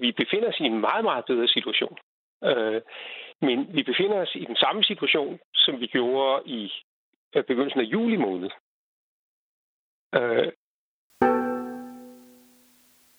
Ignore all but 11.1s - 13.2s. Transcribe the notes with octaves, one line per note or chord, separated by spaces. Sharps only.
B3 F#4 A4 G5 A5